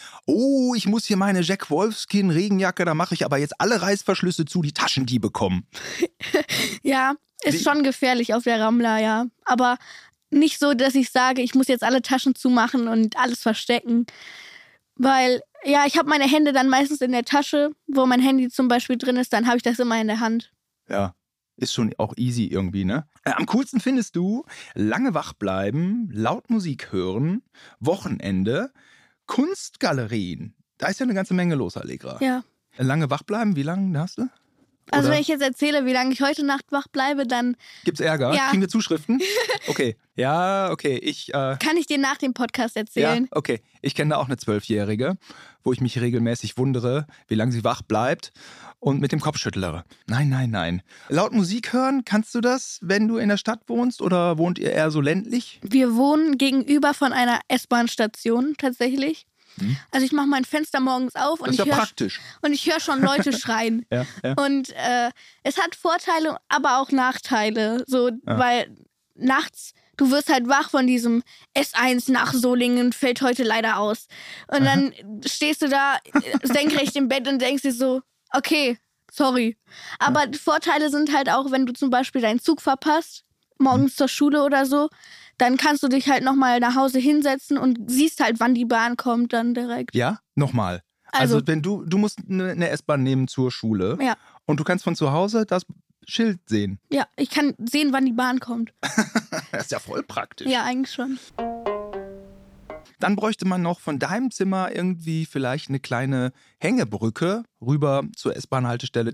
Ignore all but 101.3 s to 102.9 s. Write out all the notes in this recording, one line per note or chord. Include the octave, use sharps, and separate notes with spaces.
A#3
G#3
G3
D#3